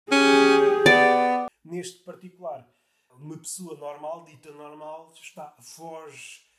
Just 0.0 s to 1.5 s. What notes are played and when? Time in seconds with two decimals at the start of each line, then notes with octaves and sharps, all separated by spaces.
0.12 C#4 G4 G#4
0.86 B3 D5